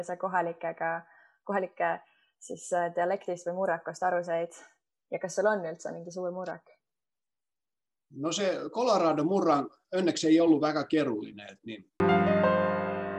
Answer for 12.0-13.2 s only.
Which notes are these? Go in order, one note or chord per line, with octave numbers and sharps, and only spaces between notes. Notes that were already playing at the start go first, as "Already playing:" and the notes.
Already playing: G2 F3
F5
D#5
C5